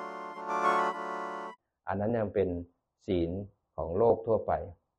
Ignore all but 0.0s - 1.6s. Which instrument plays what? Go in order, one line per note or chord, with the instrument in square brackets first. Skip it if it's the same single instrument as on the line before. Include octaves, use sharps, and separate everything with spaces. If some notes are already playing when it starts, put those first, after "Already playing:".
Already playing: [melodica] F#3 A3 D4 F4 C6
F#3 A3 D4 F4
D6
C#6
B5
F#3 A3 D4 F4